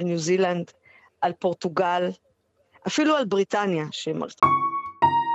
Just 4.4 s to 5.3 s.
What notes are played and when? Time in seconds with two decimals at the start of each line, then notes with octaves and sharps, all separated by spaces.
4.43 C#6
5.02 A#5